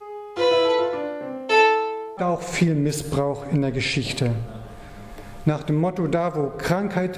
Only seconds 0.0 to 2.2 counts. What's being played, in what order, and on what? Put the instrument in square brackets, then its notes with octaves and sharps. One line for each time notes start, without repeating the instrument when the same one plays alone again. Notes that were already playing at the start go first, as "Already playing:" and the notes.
Already playing: [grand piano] G#4
[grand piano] F4 [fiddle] B4
[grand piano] E4
A4
F4
D4
C4
[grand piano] E4 [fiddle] A4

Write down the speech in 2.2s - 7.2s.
da auch viel Missbrauch in der Geschichte nach dem Motto, da wo Krankheit